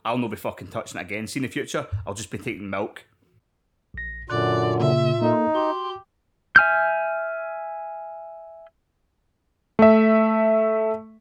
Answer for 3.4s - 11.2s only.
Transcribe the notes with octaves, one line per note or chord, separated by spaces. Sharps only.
A#1 A#6
F#2 A#2 D3 F4 D5 F#6
C#3 A#3 E5
A#3 D#4 A4 D#5
F#4 G4 C6
E5 G#5 F6 G6
A3 E5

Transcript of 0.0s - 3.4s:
I'll not be fucking touching it again. See in the future, I'll just be taking milk.